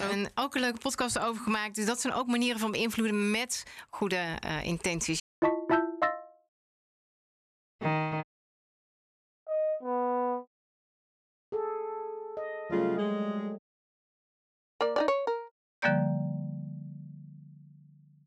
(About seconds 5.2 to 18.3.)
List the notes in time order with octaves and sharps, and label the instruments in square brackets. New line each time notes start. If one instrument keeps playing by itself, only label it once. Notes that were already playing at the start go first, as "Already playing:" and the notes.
[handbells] E4 F4 D#5 A5 C#6 B6
E4 F4 E5 A5 E6 G6
D#5 F5 C6 E6 A6 A#6
[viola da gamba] D#3
[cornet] D#5
B3
[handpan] G#4 A4
D#5
[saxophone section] C#3 F4 [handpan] F#3 G3 A3
[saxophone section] G#3
[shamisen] A#3 D5
D#4 G4 D5
C#5
A#4
[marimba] D3 F3 G3 A#3 D5 G6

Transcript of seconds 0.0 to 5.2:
Ook een, ook een, leuke podcast over gemaakt. Dus dat zijn ook manieren van beïnvloeden met goede intenties.